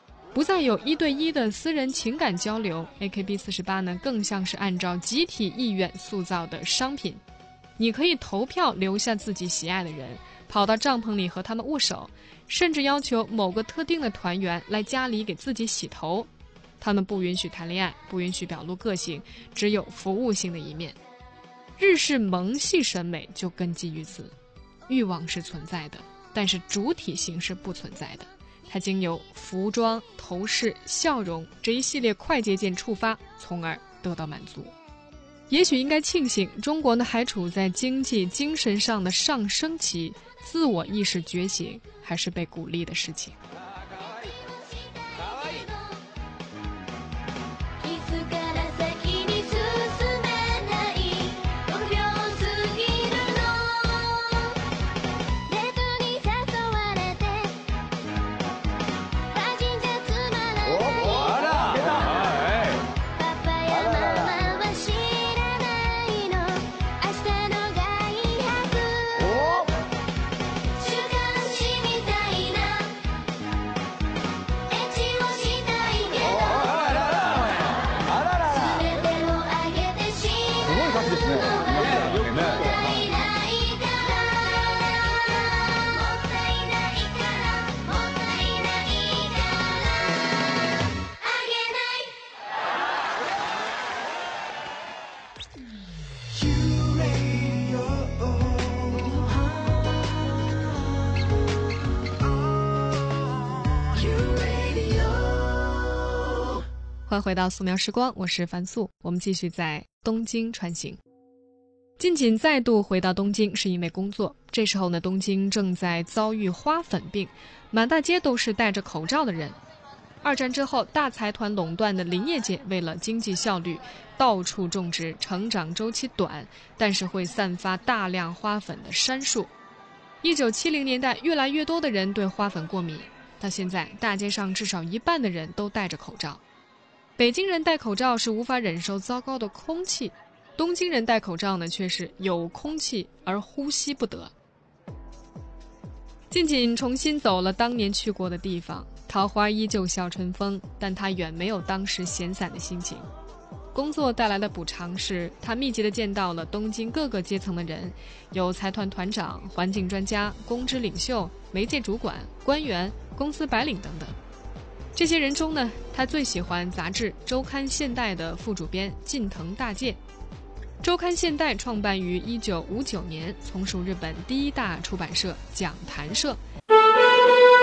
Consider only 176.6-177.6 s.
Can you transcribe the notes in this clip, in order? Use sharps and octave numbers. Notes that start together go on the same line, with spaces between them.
A4
B4
B4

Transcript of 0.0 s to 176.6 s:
不再有一对一的私人情感交流。AKB 四十八呢，更像是按照集体意愿塑造的商品。你可以投票留下自己喜爱的人，跑到帐篷里和他们握手，甚至要求某个特定的团员来家里给自己洗头。他们不允许谈恋爱，不允许表露个性，只有服务性的一面。日式萌系审美就根基于此，欲望是存在的，但是主体性是不存在的。它经由服装、头饰、笑容这一系列快捷键触发，从而得到满足。也许应该庆幸，中国呢还处在经济、精神上的上升期，自我意识觉醒还是被鼓励的事情。欢迎回到素描时光，我是樊素。我们继续在东京穿行。近锦再度回到东京是因为工作。这时候呢，东京正在遭遇花粉病，满大街都是戴着口罩的人。二战之后，大财团垄断的林业界为了经济效率，到处种植成长周期短但是会散发大量花粉的杉树。一九七零年代，越来越多的人对花粉过敏，到现在，大街上至少一半的人都戴着口罩。北京人戴口罩是无法忍受糟糕的空气，东京人戴口罩呢却是有空气而呼吸不得。静静重新走了当年去过的地方，桃花依旧笑春风，但他远没有当时闲散的心情。工作带来的补偿是他密集的见到了东京各个阶层的人，有财团团长、环境专家、公知领袖、媒介主管、官员、公司白领等等。这些人中呢，他最喜欢杂志《周刊现代》的副主编近藤大介。《周刊现代》创办于1959年，从属日本第一大出版社讲谈社，